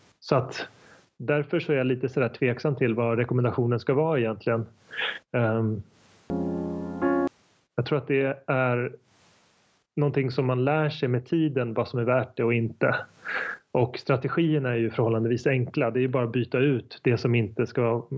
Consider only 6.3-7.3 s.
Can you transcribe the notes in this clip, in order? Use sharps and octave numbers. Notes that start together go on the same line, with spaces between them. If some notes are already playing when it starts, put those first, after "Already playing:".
Already playing: F2 F3 G#3 C#4 F4
C#4 F4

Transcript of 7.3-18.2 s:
jag tror att det är någonting som man lär sig med tiden vad som är värt det och inte. Och strategierna är ju förhållandevis enkla. Det är bara att byta ut det som inte ska...